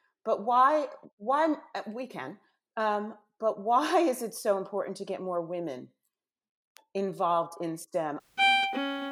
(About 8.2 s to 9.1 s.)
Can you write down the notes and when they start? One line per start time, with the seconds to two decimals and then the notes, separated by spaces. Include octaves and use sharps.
8.38 G5
8.74 C#4